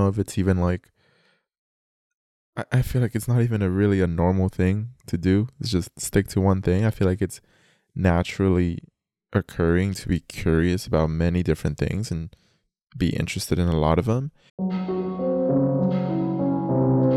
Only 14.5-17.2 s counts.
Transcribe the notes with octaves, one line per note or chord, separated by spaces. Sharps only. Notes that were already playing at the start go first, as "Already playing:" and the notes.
F#3
F#4
C4
C#3
F#3
E4
C#4
C3
C4